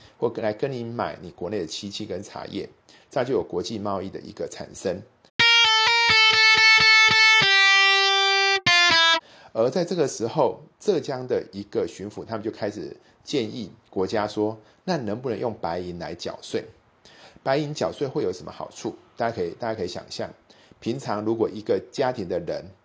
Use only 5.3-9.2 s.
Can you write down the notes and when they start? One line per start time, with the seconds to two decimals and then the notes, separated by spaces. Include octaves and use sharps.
5.40 A#4
5.64 A4
5.87 A#4
6.10 A4
6.33 A4
6.57 A4
6.80 A4
7.11 A4
7.42 G4
8.67 F4
8.91 E4